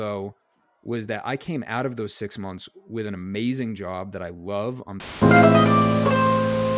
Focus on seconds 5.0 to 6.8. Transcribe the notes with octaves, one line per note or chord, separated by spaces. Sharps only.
A2 E3 G#3 C4 F4
F5
E5
D#5
D5
C#5
C5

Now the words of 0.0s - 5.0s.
though, was that I came out of those six months with an amazing job that I love. I'm